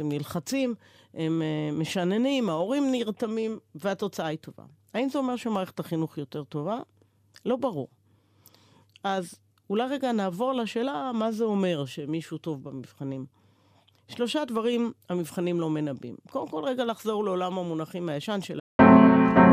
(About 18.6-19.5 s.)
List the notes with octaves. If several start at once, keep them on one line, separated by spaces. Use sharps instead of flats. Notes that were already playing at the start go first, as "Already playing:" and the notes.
C3 F#3 A3 C4
C3 F#3 A3 C4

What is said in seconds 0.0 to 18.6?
הם נלחצים, הם אה, משננים, ההורים נרתמים, והתוצאה היא טובה. האם זה אומר שמערכת החינוך יותר טובה? לא ברור. אז אולי רגע נעבור לשאלה מה זה אומר שמישהו טוב במבחנים. שלושה דברים המבחנים לא מנבאים. קודם כל, רגע לחזור לעולם המונחים הישן של